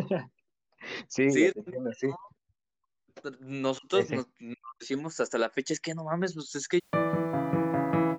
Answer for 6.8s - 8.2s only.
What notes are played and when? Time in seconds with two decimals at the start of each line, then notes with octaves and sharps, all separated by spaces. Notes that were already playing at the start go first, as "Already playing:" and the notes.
6.93 E3 D5
7.13 E3
7.33 C#3
7.53 E3
7.74 C#3
7.93 E3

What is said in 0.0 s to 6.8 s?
Sí, Sí, ya te entiendo, sí. nosotros Sí, nos, nos decimos hasta la fecha, es que no mames, pues es que